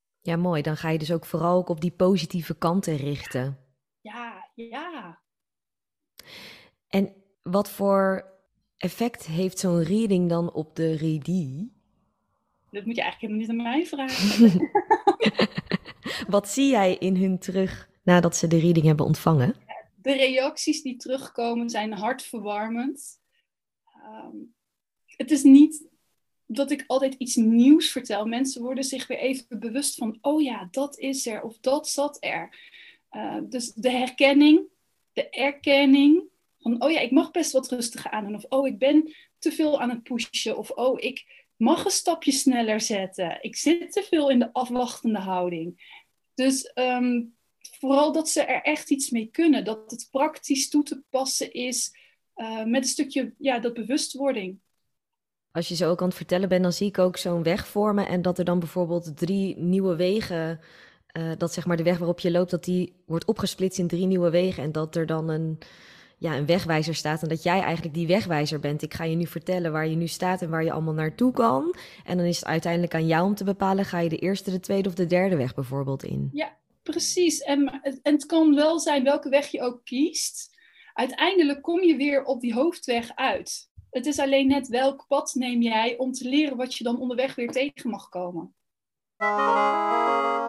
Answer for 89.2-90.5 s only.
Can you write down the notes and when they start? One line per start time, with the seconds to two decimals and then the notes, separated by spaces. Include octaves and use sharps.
89.21 G#3 E5
89.37 C#4 D#5
89.47 A#4
89.54 G#3 G#4
89.72 E4
89.90 A#3
90.06 C#4
90.23 A#3